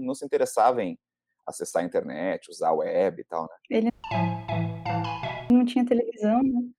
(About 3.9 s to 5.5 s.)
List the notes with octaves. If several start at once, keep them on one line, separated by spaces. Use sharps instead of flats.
A5
A2 F3 E5 G#5
A2 E3 E5 G#5
A2 E3 F5 A5
G#5 B5
B2 E5 G#5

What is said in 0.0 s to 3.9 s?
não se interessava em acessar a internet, usar a web e tal, né? Ele